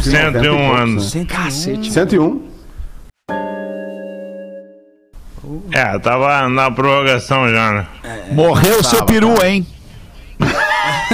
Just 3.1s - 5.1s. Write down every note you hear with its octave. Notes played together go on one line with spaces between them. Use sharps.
G3 G#3 D4 D#4 C5 C#5 G#6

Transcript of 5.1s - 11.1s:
É, tava na prorrogação já, né? Morreu o seu peru, hein?